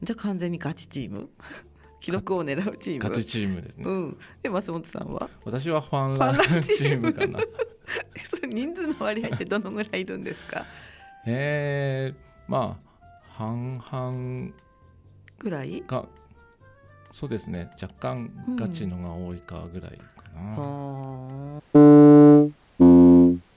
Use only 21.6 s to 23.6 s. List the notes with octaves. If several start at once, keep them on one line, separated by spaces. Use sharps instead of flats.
D3
F2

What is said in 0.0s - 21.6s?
じゃあ完全にガチチーム？記録を狙うチーム？ガチチームですね、うん、で松本さんは？私はファンランチームかな。それ人数の割合ってどのぐらいいるんですか？えー、まあ半々ぐらい？がそうですね。若干ガチのが多いかぐらいかな、う